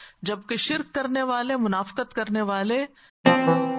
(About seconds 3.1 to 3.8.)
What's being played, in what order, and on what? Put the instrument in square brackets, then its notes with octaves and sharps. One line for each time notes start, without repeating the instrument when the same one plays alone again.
[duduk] F3 [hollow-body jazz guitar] C4
[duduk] E3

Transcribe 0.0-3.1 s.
جبکہ شرک کرنے والے، منافقت کرنے والے،